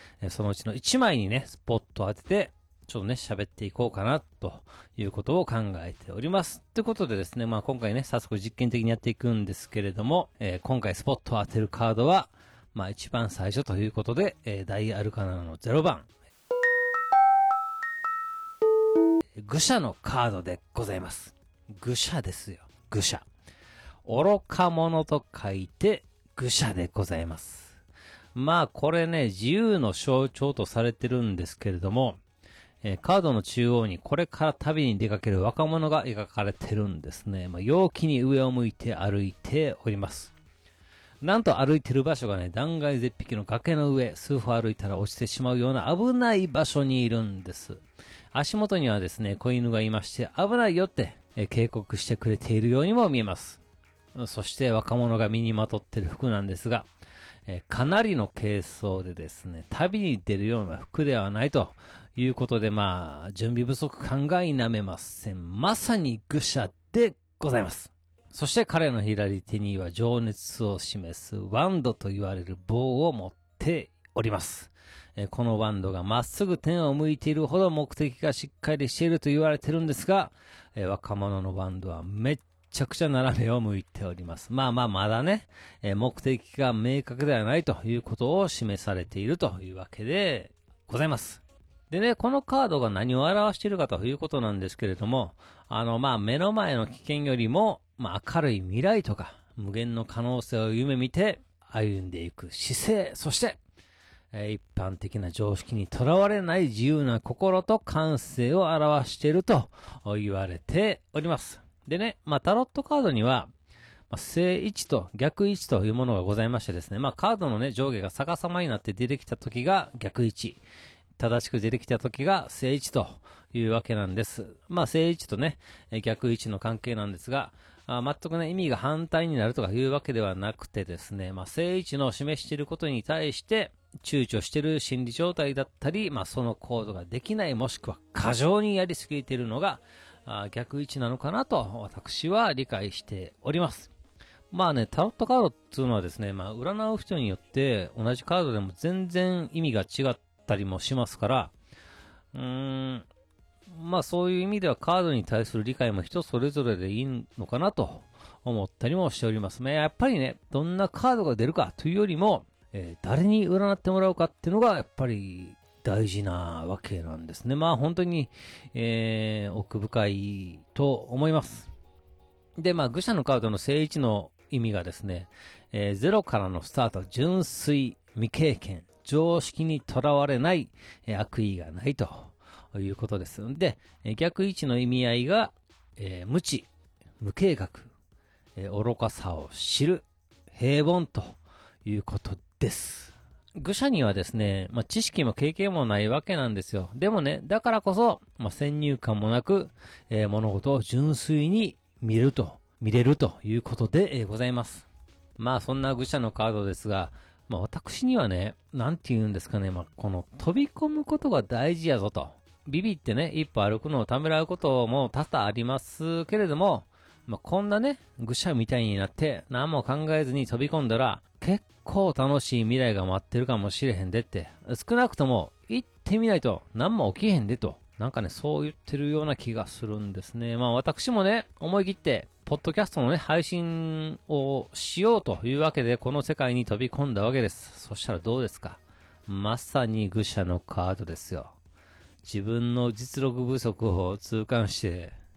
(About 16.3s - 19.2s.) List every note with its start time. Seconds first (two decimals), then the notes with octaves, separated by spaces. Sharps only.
16.51 B4
16.63 A#6
16.94 E6
17.12 G5
17.51 E6
17.83 A#6
18.04 E6
18.62 A4
18.95 E4